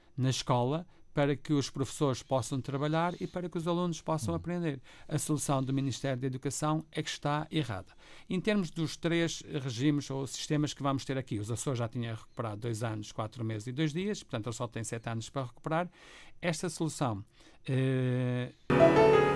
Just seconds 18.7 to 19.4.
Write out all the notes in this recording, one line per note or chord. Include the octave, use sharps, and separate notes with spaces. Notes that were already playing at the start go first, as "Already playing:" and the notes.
Already playing: D2 C#3 F#3 B3
E4
A4
G#4